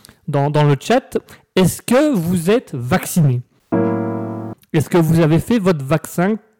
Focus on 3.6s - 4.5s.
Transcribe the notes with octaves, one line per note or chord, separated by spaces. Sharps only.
A2 F#3 A#3 C#4 E4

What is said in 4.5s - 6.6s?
Est-ce que vous avez fait votre vaccin